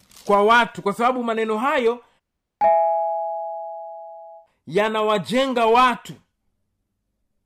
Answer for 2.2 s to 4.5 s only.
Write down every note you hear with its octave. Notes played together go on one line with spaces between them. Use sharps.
E5 G#5